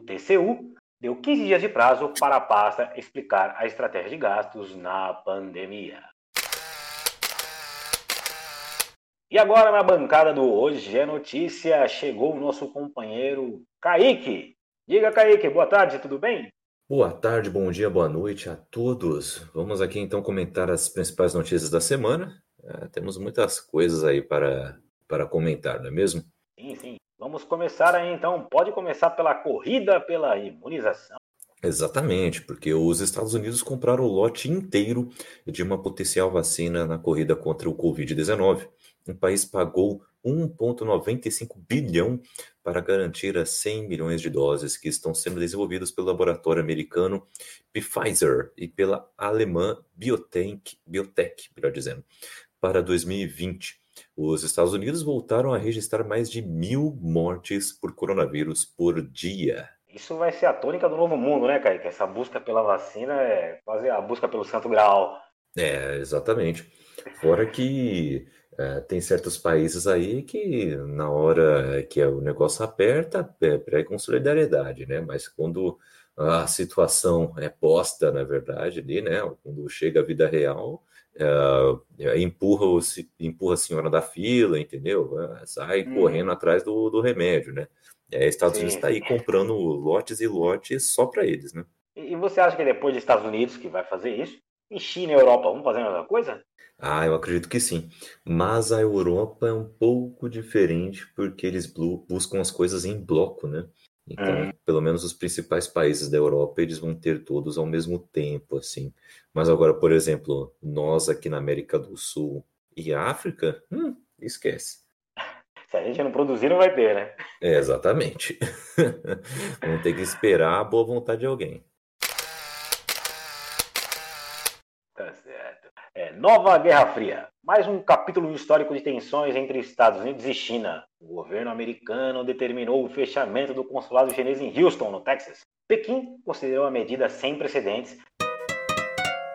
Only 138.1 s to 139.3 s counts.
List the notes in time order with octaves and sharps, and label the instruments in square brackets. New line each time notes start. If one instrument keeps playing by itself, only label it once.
[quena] B4 [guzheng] D#5
[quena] B4
[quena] C5 C#5 [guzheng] E5
[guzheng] D#5
[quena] C5 [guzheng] E5
[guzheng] F#5
[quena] D#5 [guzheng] F5
[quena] C#5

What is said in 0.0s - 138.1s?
TCU deu 15 dias de prazo para a pasta explicar a estratégia de gastos na pandemia. E agora na bancada do Hoje é Notícia chegou o nosso companheiro Kaique. Diga Kaique, boa tarde, tudo bem? Boa tarde, bom dia, boa noite a todos. Vamos aqui então comentar as principais notícias da semana. É, temos muitas coisas aí para, para comentar, não é mesmo? Sim, sim. Vamos começar aí então. Pode começar pela corrida pela imunização. Exatamente, porque os Estados Unidos compraram o lote inteiro de uma potencial vacina na corrida contra o Covid-19. O país pagou 1,95 bilhão para garantir as 100 milhões de doses que estão sendo desenvolvidas pelo laboratório americano Pfizer e pela alemã Biotech, Biotech melhor dizendo, para 2020. Os Estados Unidos voltaram a registrar mais de mil mortes por coronavírus por dia. Isso vai ser a tônica do novo mundo, né, Kaique? Essa busca pela vacina é quase a busca pelo santo grau. É, exatamente. Fora que é, tem certos países aí que na hora que o negócio aperta, é, pregam solidariedade, né? Mas quando a situação é posta, na verdade, ali, né? Quando chega a vida real, é, é, empurra, o, empurra a senhora da fila, entendeu? É, sai hum. correndo atrás do, do remédio, né? É, Estados Sim. Unidos está aí comprando lotes e lotes só para eles, né? E você acha que depois dos Estados Unidos que vai fazer isso, e China e Europa vão fazer a mesma coisa? Ah, eu acredito que sim. Mas a Europa é um pouco diferente porque eles buscam as coisas em bloco, né? Então, uhum. pelo menos os principais países da Europa, eles vão ter todos ao mesmo tempo, assim. Mas agora, por exemplo, nós aqui na América do Sul e África, hum, esquece. Se a gente não produzir, não vai ter, né? É, exatamente. Vamos ter que esperar a boa vontade de alguém. Tá certo. É, nova Guerra Fria. Mais um capítulo histórico de tensões entre Estados Unidos e China. O governo americano determinou o fechamento do consulado chinês em Houston, no Texas. Pequim considerou a medida sem precedentes